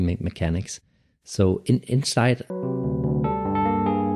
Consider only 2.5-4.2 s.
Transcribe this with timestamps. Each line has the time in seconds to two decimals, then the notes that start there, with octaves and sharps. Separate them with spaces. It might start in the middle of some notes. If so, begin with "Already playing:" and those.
Already playing: F#3 B4
2.63 C3
2.84 D2
3.04 D2
3.24 G3 A4
3.45 G2
3.55 A4
3.65 A#3
3.86 G2 G#4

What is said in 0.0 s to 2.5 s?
me- mechanics. So in inside,